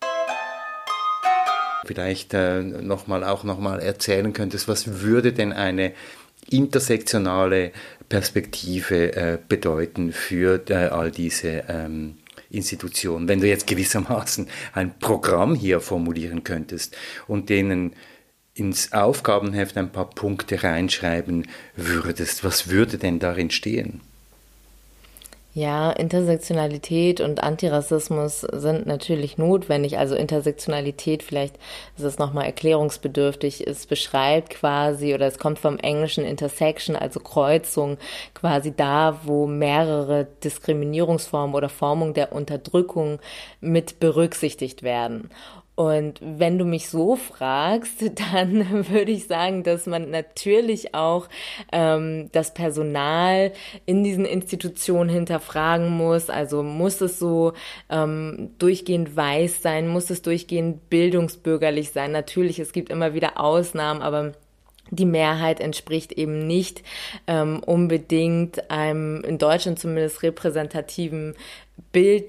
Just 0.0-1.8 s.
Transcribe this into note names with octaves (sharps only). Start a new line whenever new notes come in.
E4 C5 E5
D#5 G5 A5
C6 D#6
F4 F#4 F#5 E6
G4 F5 D#6 F6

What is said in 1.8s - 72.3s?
vielleicht äh, nochmal auch nochmal erzählen könntest, was würde denn eine intersektionale Perspektive äh, bedeuten für äh, all diese ähm, Institutionen. Wenn du jetzt gewissermaßen ein Programm hier formulieren könntest und denen ins Aufgabenheft ein paar Punkte reinschreiben würdest, was würde denn darin stehen? Ja, Intersektionalität und Antirassismus sind natürlich notwendig. Also Intersektionalität, vielleicht ist es nochmal erklärungsbedürftig, es beschreibt quasi oder es kommt vom englischen Intersection, also Kreuzung, quasi da, wo mehrere Diskriminierungsformen oder Formungen der Unterdrückung mit berücksichtigt werden. Und wenn du mich so fragst, dann würde ich sagen, dass man natürlich auch ähm, das Personal in diesen Institutionen hinterfragen muss. Also muss es so ähm, durchgehend weiß sein, muss es durchgehend bildungsbürgerlich sein. Natürlich, es gibt immer wieder Ausnahmen, aber die Mehrheit entspricht eben nicht ähm, unbedingt einem in Deutschland zumindest repräsentativen Bild